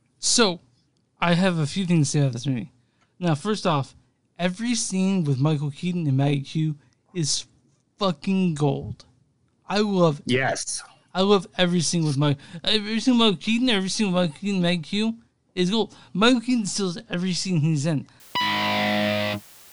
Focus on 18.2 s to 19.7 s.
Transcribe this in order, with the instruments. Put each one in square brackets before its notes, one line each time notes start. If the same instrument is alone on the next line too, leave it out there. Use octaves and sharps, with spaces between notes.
[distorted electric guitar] G#2 B5